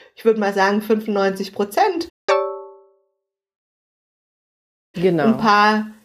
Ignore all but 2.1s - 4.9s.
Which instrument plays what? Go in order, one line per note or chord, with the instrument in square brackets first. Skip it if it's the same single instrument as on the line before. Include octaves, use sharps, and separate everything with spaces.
[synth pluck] G4 C#5 D5 A5 C#6 E6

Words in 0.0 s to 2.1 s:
Ich würde mal sagen 95 Prozent.